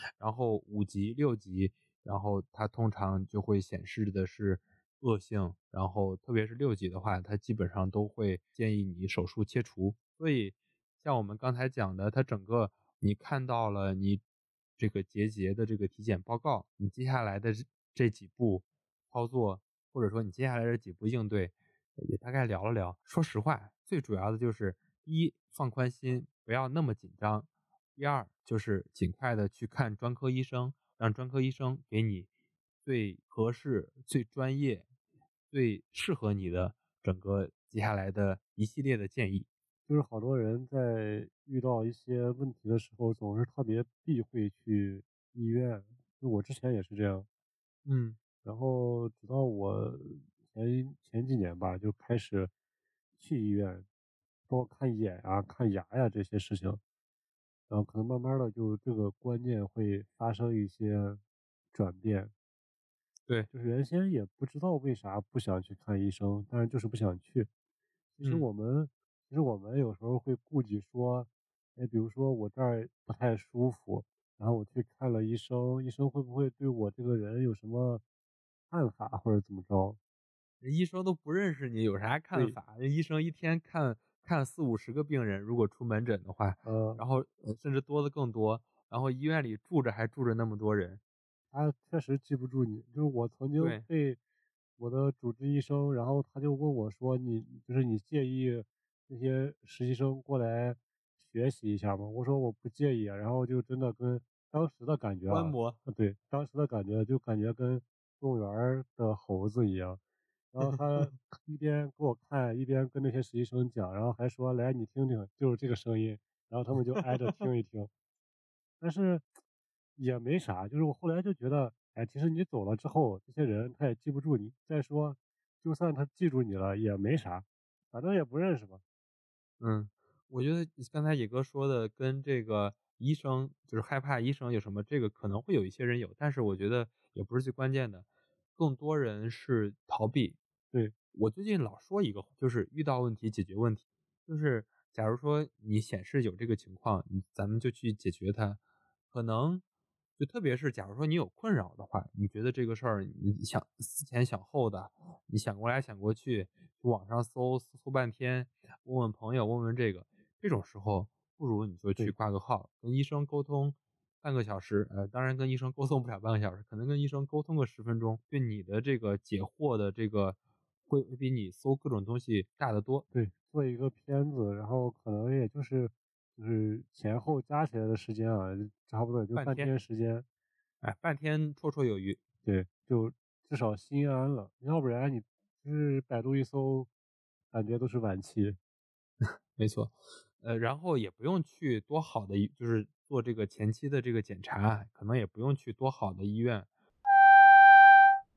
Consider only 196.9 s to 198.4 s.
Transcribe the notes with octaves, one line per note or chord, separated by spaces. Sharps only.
G5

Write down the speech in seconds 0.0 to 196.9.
然后五级六级，然后它通常就会显示的是。恶性，然后特别是六级的话，它基本上都会建议你手术切除。所以，像我们刚才讲的，它整个你看到了你这个结节的这个体检报告，你接下来的这几步操作，或者说你接下来这几步应对，也大概聊了聊。说实话，最主要的就是一放宽心，不要那么紧张；第二就是尽快的去看专科医生，让专科医生给你最合适、最专业。最适合你的整个接下来的一系列的建议，就是好多人在遇到一些问题的时候，总是特别避讳去医院。就我之前也是这样，嗯，然后直到我前前几年吧，就开始去医院，包括看眼啊、看牙呀这些事情，然后可能慢慢的就这个观念会发生一些转变。对，就是原先也不知道为啥不想去看医生，但是就是不想去。其实我们，其实我们有时候会顾忌说，哎，比如说我这儿不太舒服，然后我去看了医生，医生会不会对我这个人有什么看法或者怎么着？医生都不认识你，有啥看法？医生一天看看四五十个病人，如果出门诊的话，嗯，然后甚至多的更多，然后医院里住着还住着那么多人，他确实记不住你。就是我曾经被我的主治医生，然后他就问我说：“你就是你介意那些实习生过来学习一下吗？”我说：“我不介意啊。”然后就真的跟当时的感觉啊，观摩。啊对，当时的感觉就感觉跟动物园的猴子一样。然后他一边给我看，一边跟那些实习生讲，然后还说：“来，你听听，就是这个声音。”然后他们就挨着听一听。但是也没啥，就是我后来就觉得，哎，其实你走了之后，这些人他也记不住你。再说，就算他记住你了，也没啥，反正也不认识嘛。嗯，我觉得刚才野哥说的跟这个医生就是害怕医生有什么，这个可能会有一些人有，但是我觉得也不是最关键的，更多人是逃避。对，我最近老说一个，就是遇到问题解决问题，就是假如说你显示有这个情况，你咱们就去解决它。可能就特别是假如说你有困扰的话，你觉得这个事儿你想思前想后的，你想过来想过去，网上搜搜半天，问问朋友，问问这个，这种时候不如你就去挂个号，跟医生沟通半个小时。呃，当然跟医生沟通不了半个小时，可能跟医生沟通个十分钟，对你的这个解惑的这个会会比你搜各种东西大得多。对，做一个片子，然后可能也就是就是前后加起来的时间啊，差不多也就半天时间。哎，半天绰绰有余。对，就至少心安了，要不然你就是百度一搜，感觉都是晚期。没错，呃，然后也不用去多好的，就是做这个前期的这个检查，可能也不用去多好的医院。